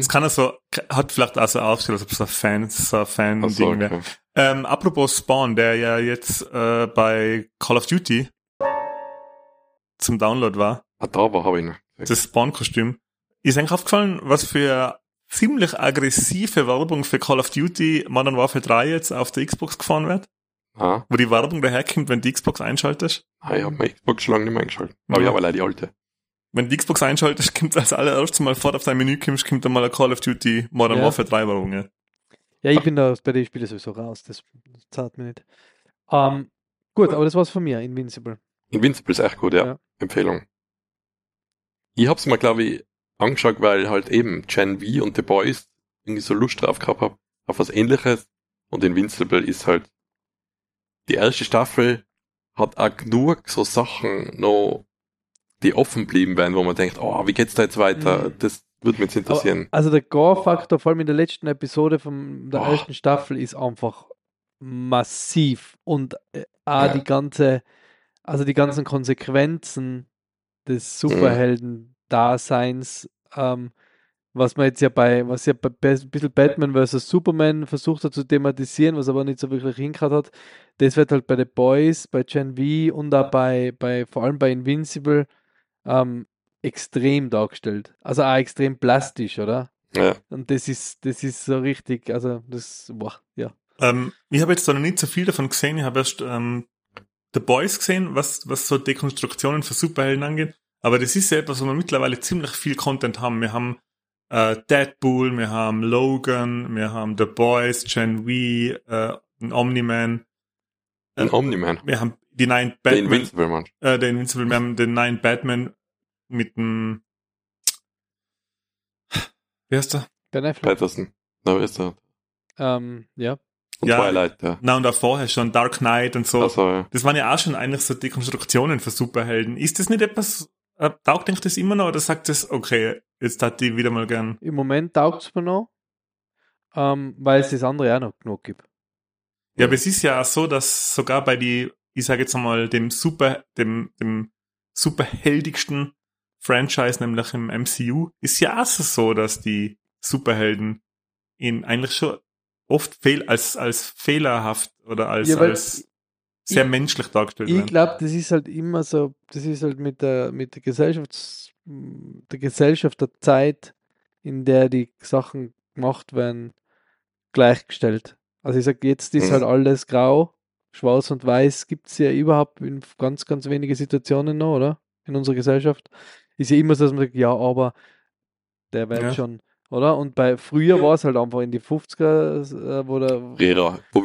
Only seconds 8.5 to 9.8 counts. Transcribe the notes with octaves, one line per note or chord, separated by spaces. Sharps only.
C#5 D5 A5 A#5